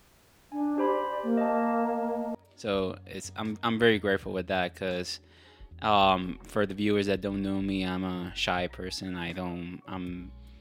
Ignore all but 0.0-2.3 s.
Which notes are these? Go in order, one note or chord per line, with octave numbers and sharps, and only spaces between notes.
D4 G#5
G4 C5 D5 B5
A#3
D#5 A5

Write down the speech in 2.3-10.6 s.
So it's I'm I'm very grateful with that because um, for the viewers that don't know me, I'm a shy person. I don't I'm